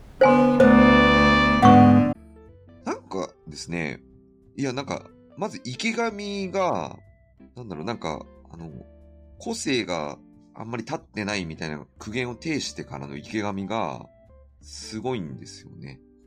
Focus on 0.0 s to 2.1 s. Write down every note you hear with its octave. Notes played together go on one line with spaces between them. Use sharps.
D3 B3 C5 G#5 C6
D2 A3 B3 C5 D5
G#2 D3 B3 F#5 C#6